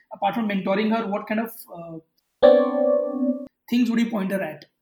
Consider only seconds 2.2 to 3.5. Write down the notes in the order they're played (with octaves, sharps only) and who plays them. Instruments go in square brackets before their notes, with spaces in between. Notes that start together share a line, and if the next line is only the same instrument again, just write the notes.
[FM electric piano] B3 C4 D4 C#5 D5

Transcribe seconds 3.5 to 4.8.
things would you point her at